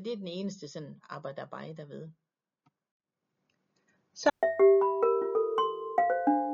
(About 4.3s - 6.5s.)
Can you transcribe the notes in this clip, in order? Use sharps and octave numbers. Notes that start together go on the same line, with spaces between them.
E5
G4
B5
A#4
F4
A4
C6
F5
C5
D4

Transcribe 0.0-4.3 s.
det er den eneste sådan arbejde ved. Så